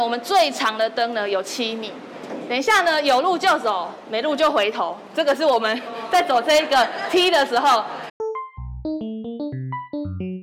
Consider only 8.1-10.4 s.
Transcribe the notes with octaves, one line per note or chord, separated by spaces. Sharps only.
A4
C6
B1
D#4
A3
A#3
D4
C3
B5
D4
F#2
F#3